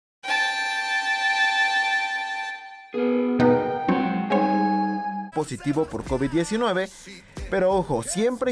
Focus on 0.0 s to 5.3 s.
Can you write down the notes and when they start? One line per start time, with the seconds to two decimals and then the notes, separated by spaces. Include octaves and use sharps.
0.24 G5 A5
2.94 B3 G#4 A#4
3.39 B2 B3 D#4 G5
3.88 F#3 G#3 C4 C#5 F#5
4.30 G3 G#3 C4 D#4 C#5 G#5